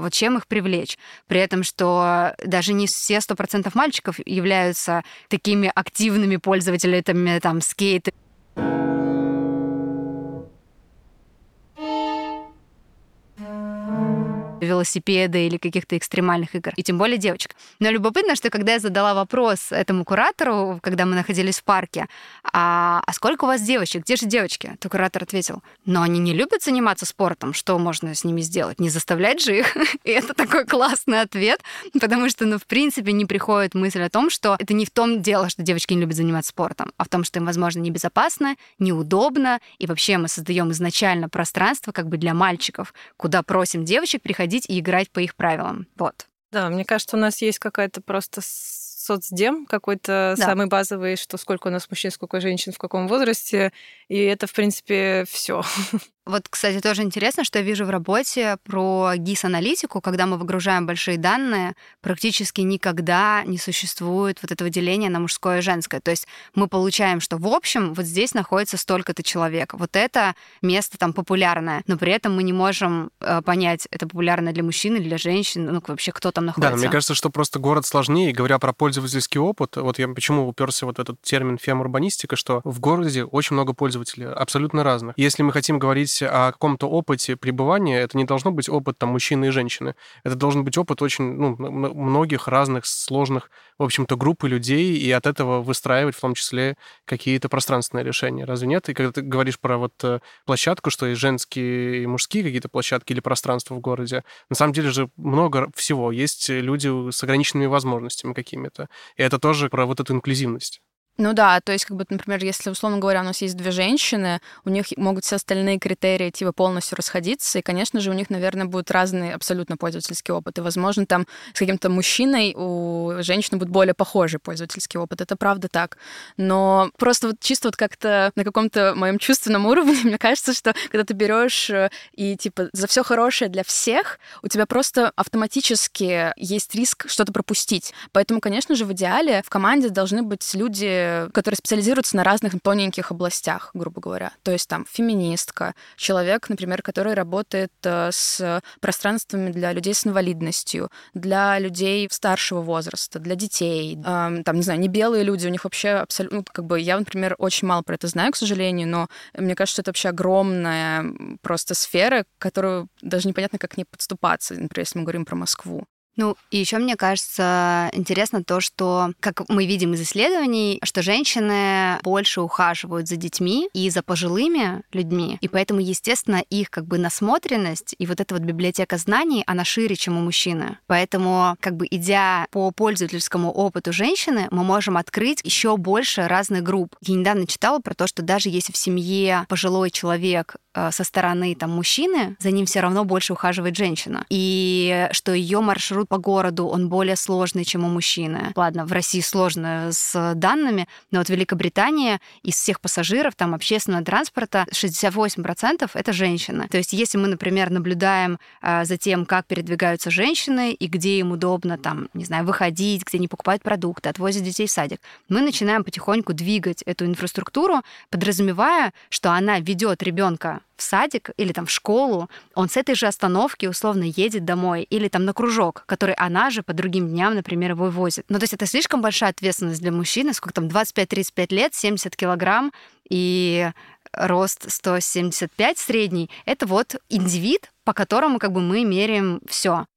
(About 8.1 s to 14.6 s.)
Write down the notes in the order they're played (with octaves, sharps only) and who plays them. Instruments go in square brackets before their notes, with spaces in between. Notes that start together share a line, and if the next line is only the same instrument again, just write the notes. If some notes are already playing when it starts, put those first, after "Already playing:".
[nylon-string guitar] F#2 C#3 E3 A#3
[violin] D#4 A4
[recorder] G#3
[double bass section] D#3 A3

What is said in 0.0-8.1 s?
Вот чем их привлечь? При этом, что даже не все сто процентов мальчиков являются такими активными пользователями там скейта,